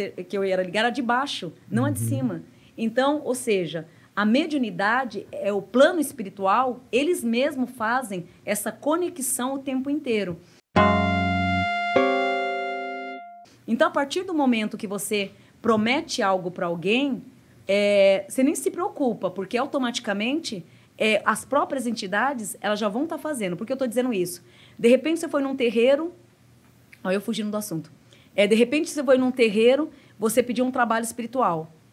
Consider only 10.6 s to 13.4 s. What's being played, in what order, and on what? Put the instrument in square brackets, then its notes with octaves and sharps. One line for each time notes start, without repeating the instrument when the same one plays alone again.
[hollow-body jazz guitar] F#2 [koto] G#3 F#4 [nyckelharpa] F5
[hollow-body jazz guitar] C4 G4 C#5